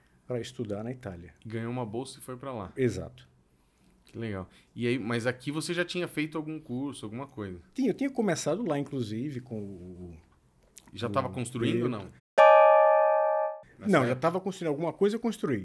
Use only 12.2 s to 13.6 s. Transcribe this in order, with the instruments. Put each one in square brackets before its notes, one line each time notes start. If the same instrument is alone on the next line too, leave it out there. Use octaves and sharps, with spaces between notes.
[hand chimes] C#5 D#5 G#5 A5 D6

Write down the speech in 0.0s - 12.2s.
para estudar na Itália. Ganhou uma bolsa e foi para lá. Exato. Que legal. E aí, mas aqui você já tinha feito algum curso, alguma coisa? Tinha, eu tinha começado lá, inclusive, com o Já estava construindo ou não?